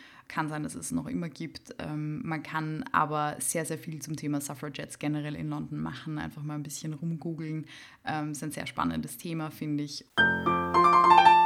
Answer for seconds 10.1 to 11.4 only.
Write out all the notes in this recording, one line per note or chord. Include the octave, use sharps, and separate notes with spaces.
F1 G6
F2 D6
F3 C6
D6
C6
F3 C6
A5
G5
A5